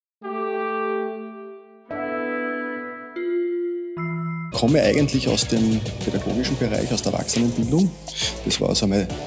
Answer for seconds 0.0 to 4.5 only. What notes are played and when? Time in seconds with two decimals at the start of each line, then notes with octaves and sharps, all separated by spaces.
0.23 A3 G4
1.91 B3 D4 E4 A4 E5 F#5
3.16 F4
3.97 E3 E6 C7